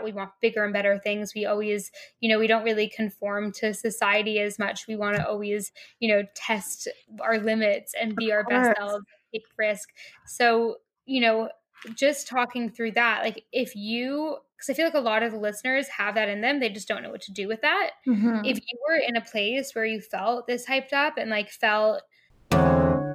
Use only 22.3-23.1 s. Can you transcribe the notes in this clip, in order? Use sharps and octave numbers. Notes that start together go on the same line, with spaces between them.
E2 D3 G#3 A3 C4 C#5 F#5